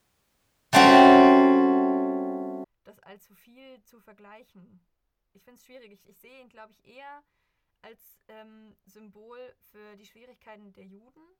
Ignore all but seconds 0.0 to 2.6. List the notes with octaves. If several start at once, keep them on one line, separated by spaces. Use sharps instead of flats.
G3 A3 C4 C#4 F#4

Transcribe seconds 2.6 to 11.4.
das allzu viel zu vergleichen ich finde es schwierig. Ich, ich sehe ihn, glaube ich, eher als ähm, Symbol für die Schwierigkeiten der Juden